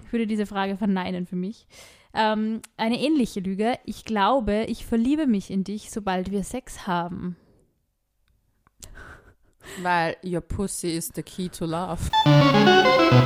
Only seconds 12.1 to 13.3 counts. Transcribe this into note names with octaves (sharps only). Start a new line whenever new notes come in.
A5
D3
C#4
G#3
F#4
C5
E4
B2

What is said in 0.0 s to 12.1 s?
Ich würde diese Frage verneinen für mich. Ähm, eine ähnliche Lüge. Ich glaube, ich verliebe mich in dich, sobald wir Sex haben. Weil your pussy is the key to love.